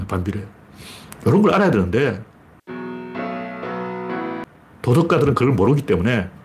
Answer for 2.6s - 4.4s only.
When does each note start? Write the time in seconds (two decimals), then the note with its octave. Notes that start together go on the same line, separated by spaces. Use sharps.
2.67 E2 B2 F#3
3.15 B1 B2 A3 C#4
3.63 B1 B2 F#3 B3
4.09 A1 A2 E3 B3 F#4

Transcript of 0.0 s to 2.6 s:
반비례. 이런 걸 알아야 되는데